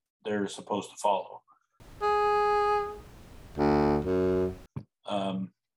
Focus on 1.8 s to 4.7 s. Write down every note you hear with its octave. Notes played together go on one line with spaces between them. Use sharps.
G#4
D2
F#2